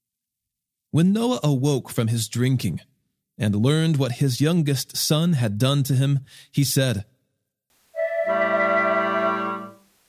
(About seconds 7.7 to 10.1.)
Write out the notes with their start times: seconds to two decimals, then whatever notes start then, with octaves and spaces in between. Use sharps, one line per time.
7.94 D5 E5
8.27 A2 G3